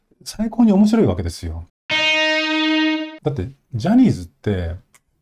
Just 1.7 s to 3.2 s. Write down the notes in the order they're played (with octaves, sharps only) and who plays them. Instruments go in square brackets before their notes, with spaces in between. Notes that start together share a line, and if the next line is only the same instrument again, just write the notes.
[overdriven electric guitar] D#4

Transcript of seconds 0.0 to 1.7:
最高に面白いわけですよ。